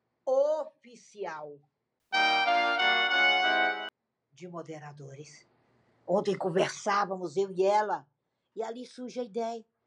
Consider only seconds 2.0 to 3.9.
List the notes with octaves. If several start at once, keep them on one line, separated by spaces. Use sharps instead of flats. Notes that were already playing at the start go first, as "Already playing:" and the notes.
G3 A#3 D#4 F#4 G5
A#3 D4 F4 F5
G3 A#3 D4 F#4 F#5
G#3 C#4 F4 F#5
G#3 C4 E4 G4